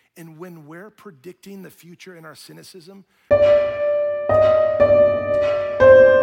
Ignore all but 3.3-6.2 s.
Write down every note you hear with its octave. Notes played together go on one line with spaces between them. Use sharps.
D5
D#5
D5
C5